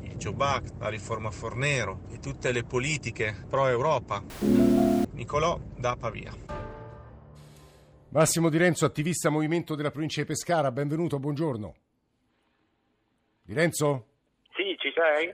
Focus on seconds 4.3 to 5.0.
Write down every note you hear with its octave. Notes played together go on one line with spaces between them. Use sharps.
B2 G#3 C#4 F4
E5
F5